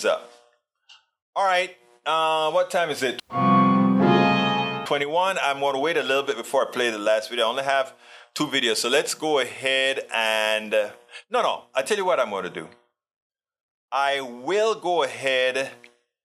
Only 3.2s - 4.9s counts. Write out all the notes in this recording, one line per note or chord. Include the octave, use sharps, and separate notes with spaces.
C3 F3 G3 B3 C4 F5 C#6
C#3 A3 F4 A4 D#5 G#5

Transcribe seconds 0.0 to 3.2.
up. All right. Uh, what time is it?